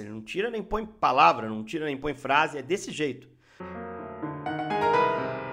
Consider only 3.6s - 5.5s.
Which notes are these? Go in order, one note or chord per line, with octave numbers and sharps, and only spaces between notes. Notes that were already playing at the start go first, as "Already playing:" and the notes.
Already playing: F2 F#3
A#3
D2
D3
D#3 F#5
F#5
G#3 G#4 G#5
A#4 A#5
C2 B4 B5
C3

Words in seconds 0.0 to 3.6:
Ele não tira nem põe palavra, não tira nem põe frase, é desse jeito.